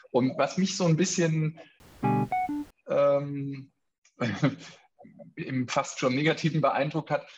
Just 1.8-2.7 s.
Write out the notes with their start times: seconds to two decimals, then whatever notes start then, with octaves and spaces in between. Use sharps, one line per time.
2.03 D2 B2 D3 G3 G#5
2.32 F#5
2.49 D4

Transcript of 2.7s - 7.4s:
ähm, im fast schon negativen beeindruckt hat.